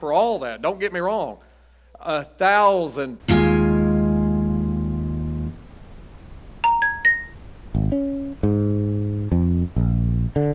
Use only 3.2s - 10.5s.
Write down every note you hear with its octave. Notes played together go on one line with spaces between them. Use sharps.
D#2 G#3 F4 E5 G#5
A#5
G#6
A#6
G#1
C#4
G#2
F2
A#1
D3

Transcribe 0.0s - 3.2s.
for all that. Don't get me wrong. A thousand